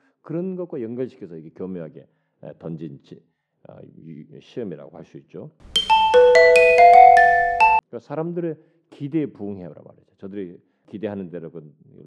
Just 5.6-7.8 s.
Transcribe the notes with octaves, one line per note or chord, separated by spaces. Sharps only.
G7
A5
B4
E5
D#7
F5
F#5
A6
A5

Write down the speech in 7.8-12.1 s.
그러니까 사람들의 기대에 부응해라 말이죠. 저들이 기대하는 대로 그